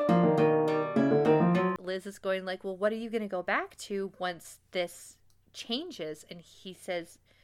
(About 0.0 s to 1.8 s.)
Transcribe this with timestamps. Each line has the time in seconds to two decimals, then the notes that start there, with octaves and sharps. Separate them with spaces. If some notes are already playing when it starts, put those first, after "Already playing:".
Already playing: D4
0.09 F3 A#3
0.23 D#3
0.38 B2 D#3
0.68 G3
0.96 C#3 E4
1.11 D3
1.25 D#3 C4
1.40 F3
1.54 F3 F#3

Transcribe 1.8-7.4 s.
Liz is going like, "Well, what are you going to go back to once this changes?" And he says,